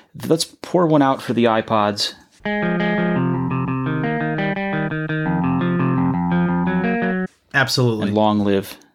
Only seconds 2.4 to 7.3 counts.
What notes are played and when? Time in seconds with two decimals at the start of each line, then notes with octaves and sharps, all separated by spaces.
2.45 G#3
2.62 F3
2.80 G#3
2.98 F3
3.16 C3
3.34 F2
3.51 C3
3.68 C3
3.86 D#3
4.04 A#3
4.21 D#3
4.38 G3
4.56 G3
4.73 D#3
4.91 D#3
5.09 D#3
5.26 F2
5.44 C3
5.61 F3
5.79 C3
5.97 F2
6.14 F2
6.32 F3
6.49 F2
6.67 F#3
6.84 A#3
7.02 F#3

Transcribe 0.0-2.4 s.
let's pour one out for the iPods.